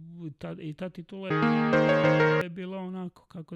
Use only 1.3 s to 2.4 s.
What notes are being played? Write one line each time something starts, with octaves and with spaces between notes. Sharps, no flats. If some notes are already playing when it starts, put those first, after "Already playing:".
Already playing: D#3 G#4
A#3
D#3 C5
C#5
D#3 C5
A#4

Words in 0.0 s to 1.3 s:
ta, i ta titula